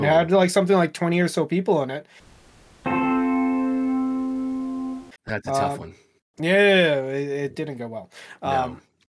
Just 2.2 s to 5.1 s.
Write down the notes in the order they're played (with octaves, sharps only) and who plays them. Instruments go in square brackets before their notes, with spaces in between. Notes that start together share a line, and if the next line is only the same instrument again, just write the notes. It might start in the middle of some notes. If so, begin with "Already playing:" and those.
[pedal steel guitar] C4 F4 A4 C5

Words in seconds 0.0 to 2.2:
had like something like twenty or so people in it.